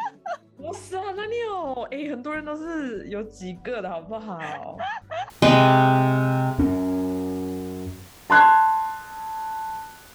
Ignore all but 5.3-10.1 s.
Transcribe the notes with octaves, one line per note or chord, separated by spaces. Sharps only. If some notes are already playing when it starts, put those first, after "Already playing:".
C3 G#3 B4 G5
F#2 C#4
A5 C6 F#6 G#6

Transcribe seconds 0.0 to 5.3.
不是啊，那你有哎，很多人都是有几个的好不好？